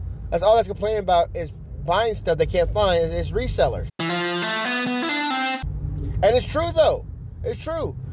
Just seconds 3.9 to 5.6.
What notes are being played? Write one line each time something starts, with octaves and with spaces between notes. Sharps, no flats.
E3
F3
A3
B3
B3
E4
D4
C4